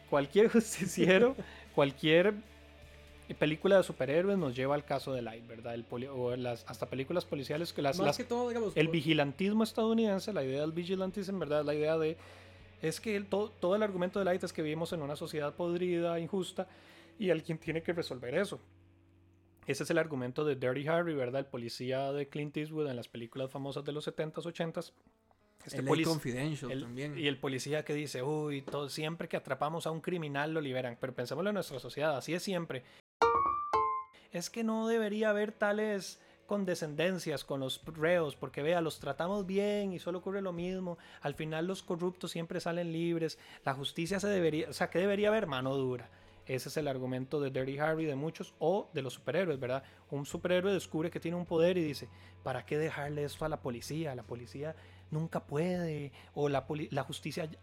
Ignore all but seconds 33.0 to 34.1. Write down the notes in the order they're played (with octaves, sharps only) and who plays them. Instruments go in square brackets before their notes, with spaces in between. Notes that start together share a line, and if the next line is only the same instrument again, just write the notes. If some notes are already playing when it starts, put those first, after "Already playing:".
[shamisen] A#4 [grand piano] D6
[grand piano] C#6
D6
[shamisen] A4 [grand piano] C6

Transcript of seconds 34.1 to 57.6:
Es que no debería haber tales condescendencias con los reos, porque vea, los tratamos bien y solo ocurre lo mismo. Al final los corruptos siempre salen libres. La justicia se debería, o sea, que debería haber mano dura. Ese es el argumento de Dirty Harry de muchos o de los superhéroes, ¿verdad? Un superhéroe descubre que tiene un poder y dice, ¿para qué dejarle esto a la policía? La policía nunca puede, o la, la justicia